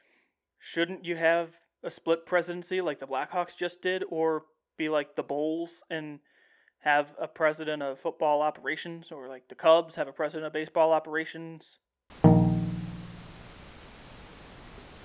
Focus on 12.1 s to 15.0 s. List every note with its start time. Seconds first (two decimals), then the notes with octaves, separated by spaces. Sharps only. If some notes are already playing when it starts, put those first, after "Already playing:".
12.24 A#1 D#3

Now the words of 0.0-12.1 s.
Shouldn't you have a split presidency like the Blackhawks just did, or be like the Bulls and have a president of football operations, or like the Cubs have a president of baseball operations?